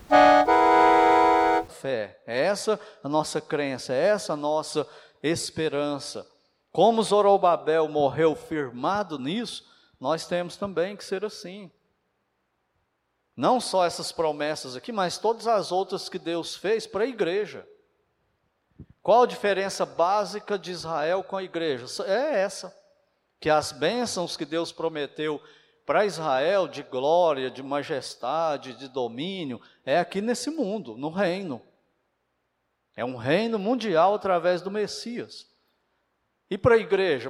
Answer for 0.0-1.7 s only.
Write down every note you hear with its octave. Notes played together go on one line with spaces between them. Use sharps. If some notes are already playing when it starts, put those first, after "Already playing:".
D4 D#5 F#5 G#5
E4 G#4 A#4 B4 F#5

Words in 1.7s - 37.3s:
fé, é essa a nossa crença, é essa a nossa esperança. Como Zorobabel morreu firmado nisso, nós temos também que ser assim. Não só essas promessas aqui, mas todas as outras que Deus fez para a igreja. Qual a diferença básica de Israel com a igreja? É essa: que as bênçãos que Deus prometeu para Israel de glória, de majestade, de domínio, é aqui nesse mundo, no reino. É um reino mundial através do Messias. E para a igreja?